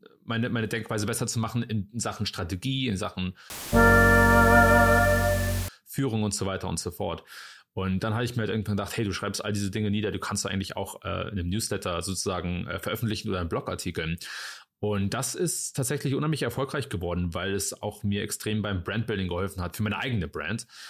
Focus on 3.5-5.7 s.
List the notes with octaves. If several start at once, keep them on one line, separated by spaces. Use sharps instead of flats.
F#1 A#3 D5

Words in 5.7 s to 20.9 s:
Führung und so weiter und so fort. Und dann habe ich mir halt irgendwann gedacht, hey, du schreibst all diese Dinge nieder, du kannst du eigentlich auch äh, in einem Newsletter sozusagen äh, veröffentlichen oder einen Blogartikel. Und das ist tatsächlich unheimlich erfolgreich geworden, weil es auch mir extrem beim Brandbuilding geholfen hat für meine eigene Brand.